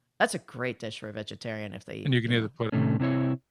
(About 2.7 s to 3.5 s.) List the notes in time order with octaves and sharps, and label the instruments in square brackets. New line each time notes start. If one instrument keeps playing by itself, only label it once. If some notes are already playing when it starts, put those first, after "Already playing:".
[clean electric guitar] A2 C3 D#3 A3 C#4
C3 C4 E4 C#5